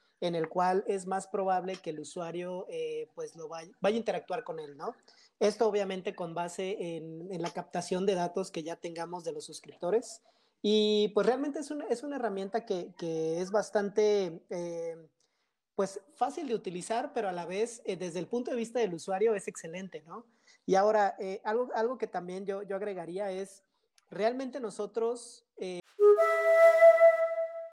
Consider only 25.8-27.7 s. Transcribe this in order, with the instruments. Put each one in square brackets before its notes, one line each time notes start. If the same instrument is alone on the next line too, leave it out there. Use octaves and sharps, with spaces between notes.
[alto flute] G#4
E5